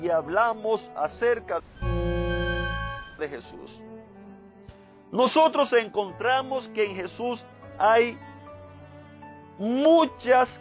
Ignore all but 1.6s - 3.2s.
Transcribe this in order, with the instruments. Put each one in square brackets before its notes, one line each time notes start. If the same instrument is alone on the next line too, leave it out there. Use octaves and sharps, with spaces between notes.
[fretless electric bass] A1 [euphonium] F3 [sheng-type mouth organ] C#5 G#5 [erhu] G6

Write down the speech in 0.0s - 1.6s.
y hablamos acerca